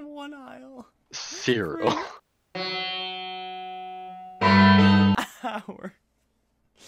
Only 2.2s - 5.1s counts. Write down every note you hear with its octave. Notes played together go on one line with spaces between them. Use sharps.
F#3
G2 F#3 A3 A#4 B5
D#4 A4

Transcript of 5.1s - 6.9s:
hour.